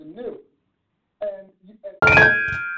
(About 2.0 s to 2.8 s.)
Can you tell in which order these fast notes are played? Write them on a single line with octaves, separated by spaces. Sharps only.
F6 D7 D#7 G#6 G6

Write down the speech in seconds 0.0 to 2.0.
the New, and, you, and,